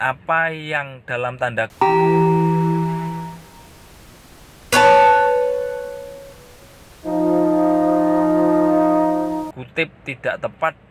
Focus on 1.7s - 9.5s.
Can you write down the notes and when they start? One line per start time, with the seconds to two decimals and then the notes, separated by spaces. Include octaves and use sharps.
1.81 E3 G4 A#5
4.73 B4 C#5 G#5 A5
7.06 F3 D#4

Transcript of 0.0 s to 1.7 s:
apa yang dalam tanda